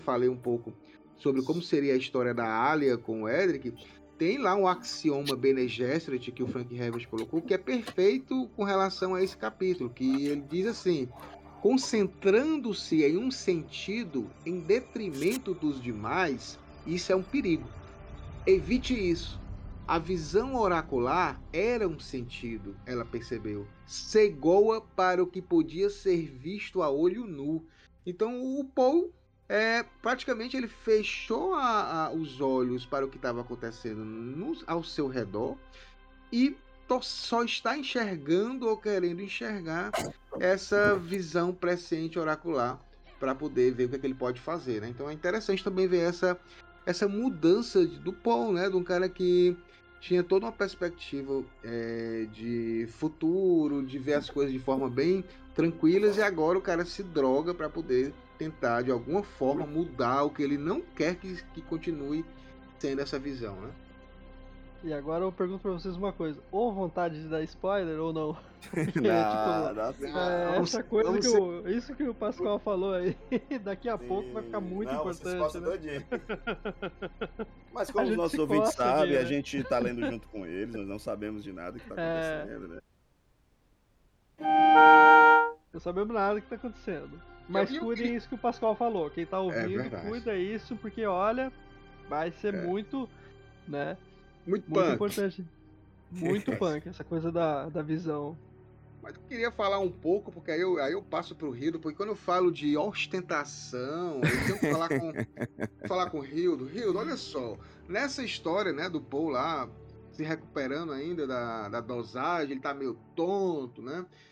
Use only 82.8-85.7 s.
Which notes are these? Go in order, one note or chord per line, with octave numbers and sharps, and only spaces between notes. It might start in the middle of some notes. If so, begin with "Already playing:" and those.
D#4 G5
A#4